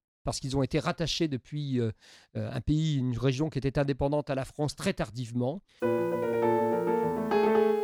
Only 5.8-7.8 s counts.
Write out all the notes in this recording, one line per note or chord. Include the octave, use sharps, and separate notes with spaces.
A#2 B4
F3
A#2 B4
A#4
A#2
A#4
A#2 A4
A#2
F3 A#4
A#3 A4
E2
A3
A3 G#4
A3 A4
G#4